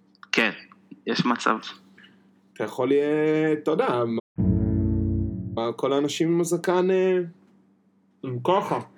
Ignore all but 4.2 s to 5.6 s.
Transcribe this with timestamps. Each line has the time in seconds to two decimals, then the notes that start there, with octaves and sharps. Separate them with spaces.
4.38 B1 F#2 A2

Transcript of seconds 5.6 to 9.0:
כל האנשים עם הזקן אה, הם ככה,